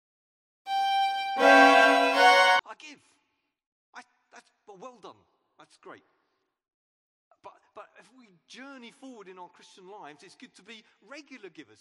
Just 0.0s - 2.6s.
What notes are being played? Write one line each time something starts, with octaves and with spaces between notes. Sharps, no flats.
G5
C#4 B4 E5 F5 G5
C#5 F#5 A#5 C6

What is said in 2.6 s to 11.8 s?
I give. I, that's well, well done. That's great. If we journey forward in our Christian lives, it's good to be regular givers.